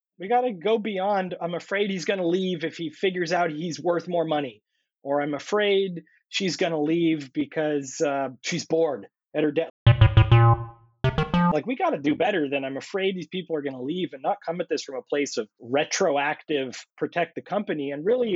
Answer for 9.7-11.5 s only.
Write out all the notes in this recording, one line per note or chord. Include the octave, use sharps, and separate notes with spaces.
A#2
A2
A2
A#2
C3
D#3
F3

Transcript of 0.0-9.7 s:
We got to go beyond, I'm afraid he's going to leave if he figures out he's worth more money. Or I'm afraid she's going to leave because uh, she's bored at her debt.